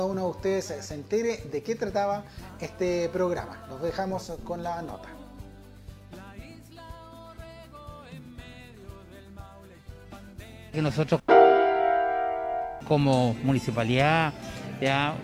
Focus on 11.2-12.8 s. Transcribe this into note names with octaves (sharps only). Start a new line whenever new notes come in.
E4 G4 A#4 F5 F#5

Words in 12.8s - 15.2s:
como municipalidad ya